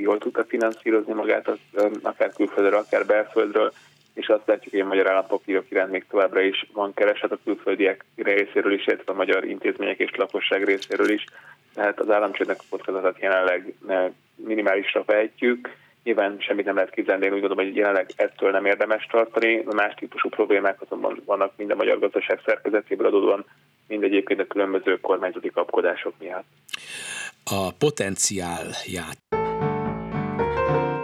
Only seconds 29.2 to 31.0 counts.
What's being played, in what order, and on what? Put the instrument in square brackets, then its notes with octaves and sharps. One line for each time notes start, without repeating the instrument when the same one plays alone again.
[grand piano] A1 [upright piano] A4
[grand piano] G2 D3 A3
A1
G2 D3 A3
[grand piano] D2 [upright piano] A#4
[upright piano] C5
[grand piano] D3 F3 C4
[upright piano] A#4